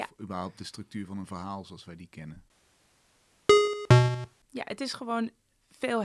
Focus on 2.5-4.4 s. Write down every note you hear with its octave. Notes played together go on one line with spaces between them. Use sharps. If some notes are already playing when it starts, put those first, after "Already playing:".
G#4
B2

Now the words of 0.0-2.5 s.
ja. überhaupt de structuur van een verhaal zoals wij die kennen.